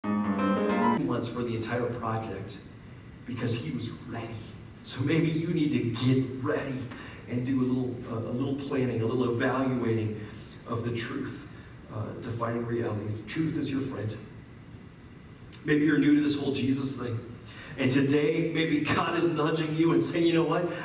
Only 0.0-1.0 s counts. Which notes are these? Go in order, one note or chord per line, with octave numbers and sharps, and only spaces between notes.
G#2
G2
C4
G#3
A#2
B5